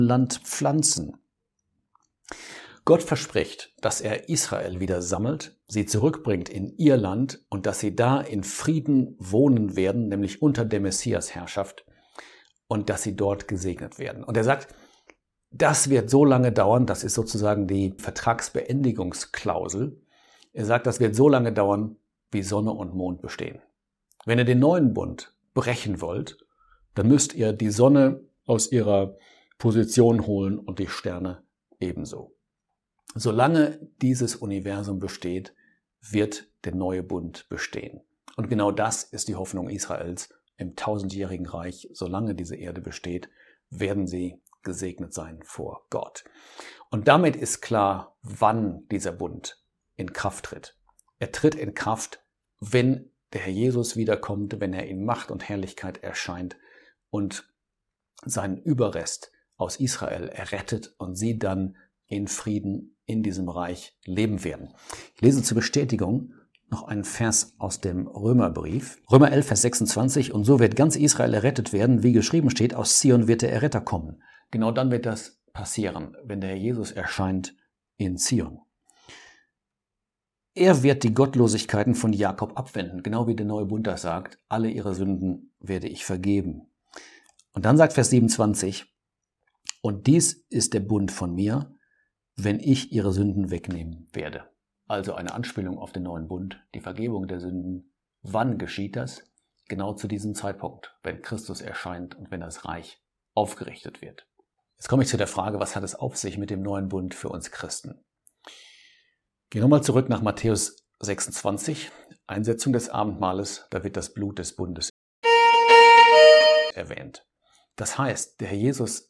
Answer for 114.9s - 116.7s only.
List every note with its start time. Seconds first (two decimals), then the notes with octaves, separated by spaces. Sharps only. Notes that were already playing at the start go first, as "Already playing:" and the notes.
115.24 A#4
115.68 A#4
116.12 D#5